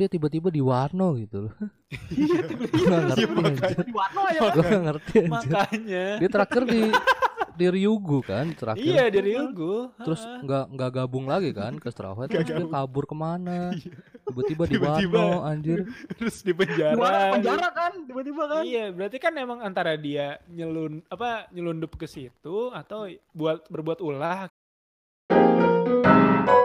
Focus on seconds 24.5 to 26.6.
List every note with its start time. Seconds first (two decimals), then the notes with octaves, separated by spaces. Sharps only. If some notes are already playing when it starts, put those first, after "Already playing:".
25.30 F3 A#3 C4 D#4 G4 G#4
25.58 F3 A#4
25.86 B3
26.04 D#1 B1 C3 G#3 E6 F#6
26.47 B4 C#5 F#5 B5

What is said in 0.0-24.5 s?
dia tiba-tiba di Wano gitu loh. Iya, gak ngerti di Wano ya. Gue gak ngerti. Makanya. Dia terakhir di di Ryugu kan terakhir. iya dari Ryugu. Terus nggak nggak gabung lagi kan ke Straw Hat. Terus dia kabur ke mana? Tiba-tiba di Tiba-tiba. Wano anjir. terus di Di penjara. Wano penjara kan tiba-tiba kan. Iya, berarti kan emang antara dia nyelun apa nyelundup ke situ atau buat berbuat ulah